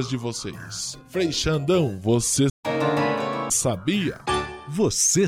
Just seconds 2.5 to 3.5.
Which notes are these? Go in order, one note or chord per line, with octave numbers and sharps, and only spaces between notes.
C#3 A#3 D#4 G#4 A#4
D3 F4
C#3 A3 B3 G#5 B5
G4 C#5
E4